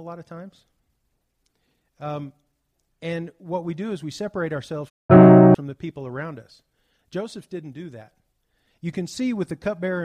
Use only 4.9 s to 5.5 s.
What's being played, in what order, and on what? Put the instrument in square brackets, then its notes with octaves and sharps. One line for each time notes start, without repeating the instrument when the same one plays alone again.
[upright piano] C3 F#3 C4 D#4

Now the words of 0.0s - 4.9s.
lot of times. Um, and what we do is we separate ourselves